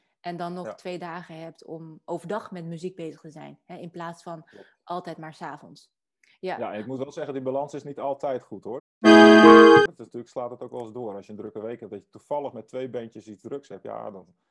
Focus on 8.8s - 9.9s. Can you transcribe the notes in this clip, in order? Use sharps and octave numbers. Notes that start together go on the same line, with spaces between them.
B2 A3 E4 G#4 G6
E4 A#4 C6 C#6